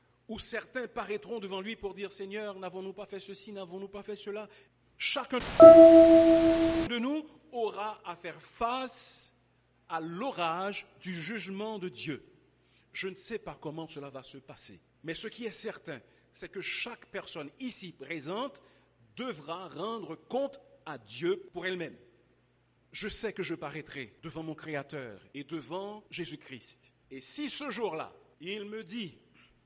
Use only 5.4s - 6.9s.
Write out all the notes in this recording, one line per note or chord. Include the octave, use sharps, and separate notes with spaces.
E4 E5